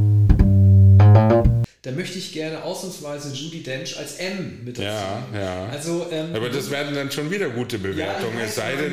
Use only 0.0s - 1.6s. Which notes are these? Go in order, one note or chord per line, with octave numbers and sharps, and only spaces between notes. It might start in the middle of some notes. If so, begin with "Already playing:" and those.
Already playing: G#2
G#2
G2
G#2
A2
A#2
A#2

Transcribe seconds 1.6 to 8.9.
da möchte ich gerne ausnahmsweise Judy Dench als M mit dazu. Ja, ja. Also, ähm, Aber das werden dann schon wieder gute Bewertungen, ja, es sei denn.